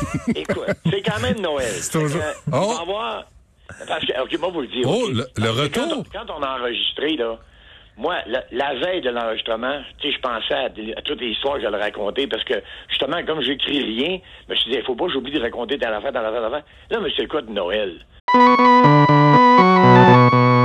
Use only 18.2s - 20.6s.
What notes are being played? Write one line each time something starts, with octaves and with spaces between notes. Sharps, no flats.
B5
B3
B5
C#6
B3
B5
D3 B5
D3
B3
F#3 C#6
B5
B2
A5
B2
C#6
B2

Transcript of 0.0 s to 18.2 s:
écoute, c'est quand même Noël. C'est toujours- que, Oh! on va avoir... Parce que, OK, moi, vous le dire. Oh, le- retour. Quand on, quand on a enregistré, là, moi, la, la veille de l'enregistrement, tu sais, je pensais à, toutes les histoires que j'allais raconter parce que, justement, comme j'écris rien, je me suis dit, il faut pas que j'oublie de raconter telle affaire, telle affaire, telle affaire. Là, mais c'est cas de Noël?